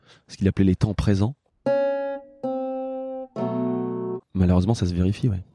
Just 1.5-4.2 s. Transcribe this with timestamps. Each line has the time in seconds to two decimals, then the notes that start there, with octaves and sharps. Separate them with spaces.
1.66 C#4
2.43 C4
3.36 B2 F#3 A3